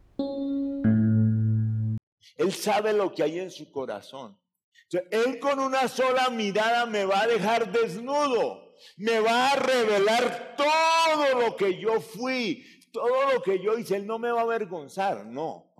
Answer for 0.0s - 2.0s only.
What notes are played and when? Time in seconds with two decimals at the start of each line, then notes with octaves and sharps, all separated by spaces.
0.19 C#4
0.84 A2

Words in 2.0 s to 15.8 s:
Él sabe lo que hay en su corazón. él con una sola mirada me va a dejar desnudo. Me va a revelar todo lo que yo fui, todo lo que yo hice. Él no me va a avergonzar, no.